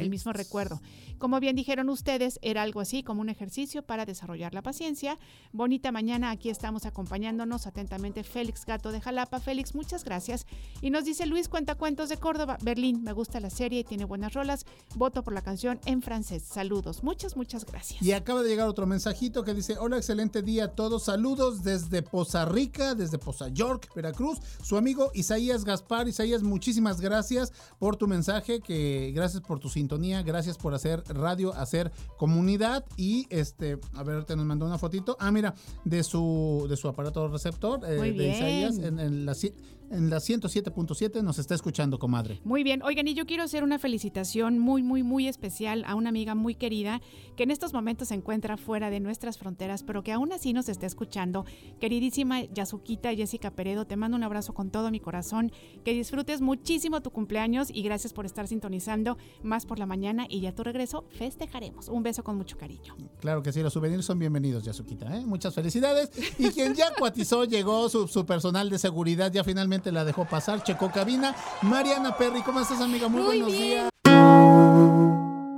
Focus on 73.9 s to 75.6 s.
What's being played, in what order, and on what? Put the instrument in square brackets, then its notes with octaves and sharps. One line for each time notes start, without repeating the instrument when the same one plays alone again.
[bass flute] E3 [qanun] C#4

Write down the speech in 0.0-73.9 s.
el mismo recuerdo. Como bien dijeron ustedes, era algo así como un ejercicio para desarrollar la paciencia. Bonita mañana, aquí estamos acompañándonos atentamente Félix Gato de Jalapa. Félix, muchas gracias. Y nos dice Luis Cuentacuentos de Córdoba, Berlín, me gusta la serie y tiene buenas rolas. Voto por la canción en francés. Saludos, muchas, muchas gracias. Y acaba de llegar otro mensajito que dice, hola, excelente día a todos, saludos desde Poza Rica, desde Poza York, Veracruz, su amigo Isaías Gaspar. Isaías, muchísimas gracias por tu mensaje, que gracias por tu sintonía, gracias por hacer radio, hacer comunidad y este, a ver, te nos mandó una fotito, ah, mira, de su, de su aparato receptor, eh, de bien. Isaías, en, en la, en la 107.7 nos está escuchando, comadre. Muy bien, oigan, y yo quiero hacer una felicitación muy, muy, muy especial a una amiga muy querida que en estos momentos se encuentra fuera de nuestras fronteras, pero que aún así nos está escuchando. Queridísima Yasuquita Jessica Peredo, te mando un abrazo con todo mi corazón, que disfrutes muchísimo tu cumpleaños y gracias por estar sintonizando más por la mañana y ya a tu regreso festejaremos. Un beso con mucho cariño. Claro que sí, los souvenirs son bienvenidos, Yasuquita. ¿eh? Muchas felicidades. Y quien ya cuatizó, llegó su, su personal de seguridad, ya finalmente la dejó pasar, checó cabina. Mariana Perry, ¿cómo estás, amiga? Muy, Muy buenos bien, días.